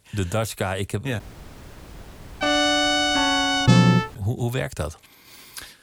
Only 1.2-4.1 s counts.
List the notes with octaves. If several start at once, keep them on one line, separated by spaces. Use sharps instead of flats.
D4 F#5
C#4 A5
B2 F3 F#3 A4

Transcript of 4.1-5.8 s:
hoe, hoe werkt dat?